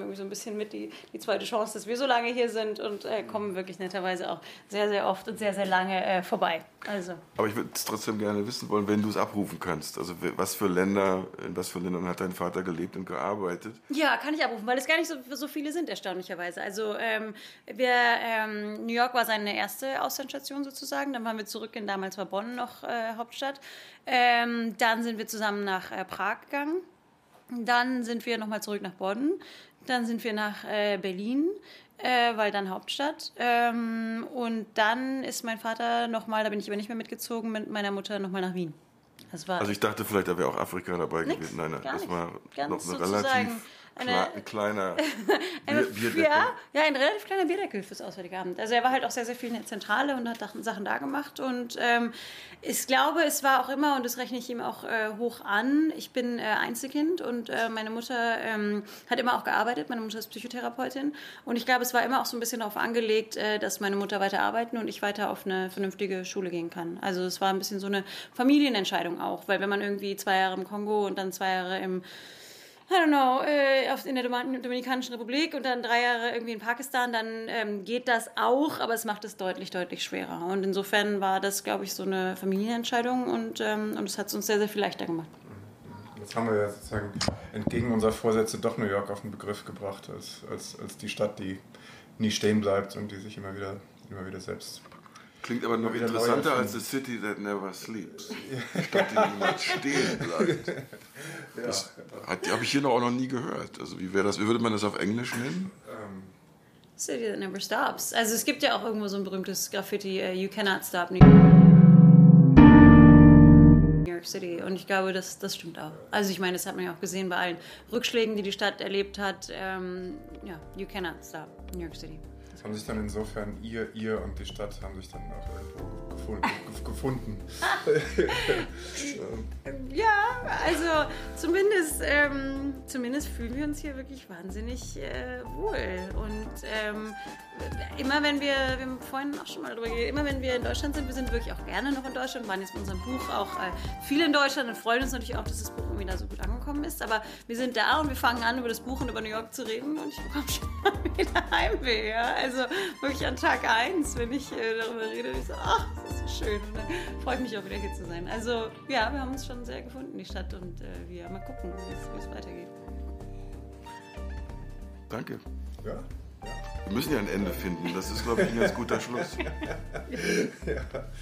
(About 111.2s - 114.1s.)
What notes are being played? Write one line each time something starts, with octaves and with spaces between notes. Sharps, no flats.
C#3 E3 F#3 C4
F1 D#3 A#3 D4